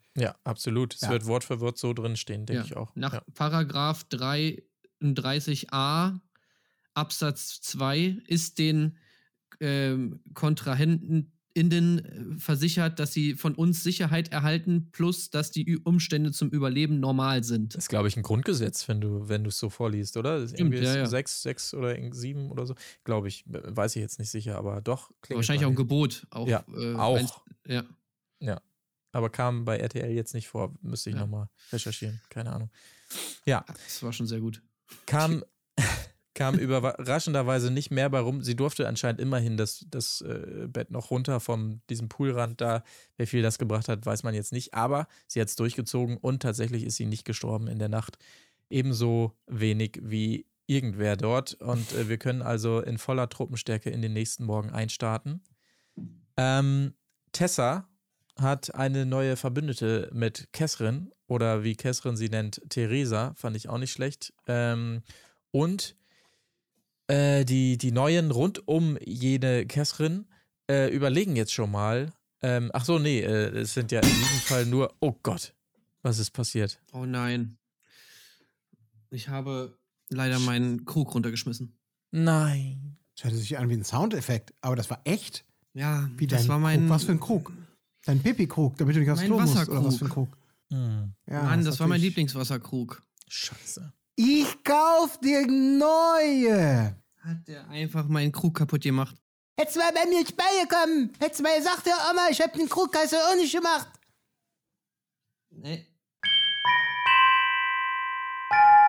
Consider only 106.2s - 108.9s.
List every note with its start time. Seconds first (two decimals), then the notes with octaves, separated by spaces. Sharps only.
106.23 G#6 C#7 G7
106.65 B5 A6 A#6 D7
107.06 C6 G6 B6 E7 F#7
108.51 G#5 F6 A6 D7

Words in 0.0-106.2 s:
Ja, absolut. Es Ja. wird Wort für Wort so drin stehen, denke Ja. ich auch. Nach ja. Paragraph 33a Absatz 2 ist den ähm, Kontrahenten innen äh, versichert, dass sie von uns Sicherheit erhalten, plus dass die Umstände zum Überleben normal sind. Das ist, glaube ich, ein Grundgesetz, wenn du, wenn du es so vorliest, oder? Das ist Stimmt, irgendwie ja, ja. sechs, sechs oder sieben oder so. Glaube ich. Weiß ich jetzt nicht sicher, aber doch. Wahrscheinlich auch ein. Gebot. Auch, Ja, äh, auch. eins- ja. Ja. Aber kam bei RTL jetzt nicht vor. Müsste ich Ja. nochmal recherchieren. Keine Ahnung. Ja, Das war schon sehr gut. kam, kam überraschenderweise nicht mehr bei rum. Sie durfte anscheinend immerhin das, das äh, Bett noch runter von diesem Poolrand da. Wer viel das gebracht hat, weiß man jetzt nicht. Aber sie hat es durchgezogen und tatsächlich ist sie nicht gestorben in der Nacht. Ebenso wenig wie irgendwer dort. Und äh, wir können also in voller Truppenstärke in den nächsten Morgen einstarten. Ähm, Tessa hat eine neue Verbündete mit Kesrin oder wie Kesrin sie nennt, Theresa, fand ich auch nicht schlecht. Ähm, und äh, die, die Neuen rund um jene Kesrin äh, überlegen jetzt schon mal. Ähm, ach so, nee, äh, es sind ja in diesem Fall nur. Oh Gott, was ist passiert? Oh nein. Ich habe leider meinen Krug runtergeschmissen. Nein. Das hörte sich an wie ein Soundeffekt, aber das war echt. Ja, Wie das war mein. Krug. Was für ein Krug? Dein Pipi-Krug, damit du nicht aufs Klo musst. Oder was für ein. Krug? Hm, Ja, Mann, ist das war mein Lieblingswasserkrug. scheiße. Ich kauf dir neue. Hat der einfach meinen Krug kaputt gemacht. Hättest du mal bei mir ins Ball gekommen. Hättest du mal gesagt, ja, Oma, ich hab den Krug, hast du auch nicht gemacht. Nee.